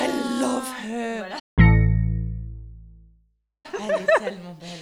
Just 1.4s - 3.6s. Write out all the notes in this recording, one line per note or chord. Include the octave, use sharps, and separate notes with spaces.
A1 A2 E3 A#6 C#7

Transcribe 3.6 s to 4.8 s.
Elle est tellement belle.